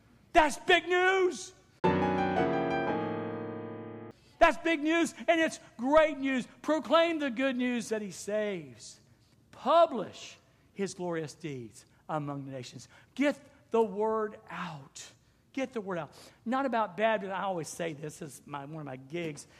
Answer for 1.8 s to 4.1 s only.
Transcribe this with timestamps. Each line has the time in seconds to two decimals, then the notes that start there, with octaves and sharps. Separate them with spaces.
1.84 F#2 D#3 F#3 B3 D4 A5
2.02 G#5
2.18 G5
2.36 C#3 F3 A#3 C#4 E4 F#5
2.53 G5
2.71 G5
2.87 A2 F3 A#3 D#4 G#5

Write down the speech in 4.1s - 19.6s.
That's big news, and it's great news. Proclaim the good news that He saves. Publish His glorious deeds among the nations. Get the word out. Get the word out. Not about bad, but I always say this, this is my, one of my gigs.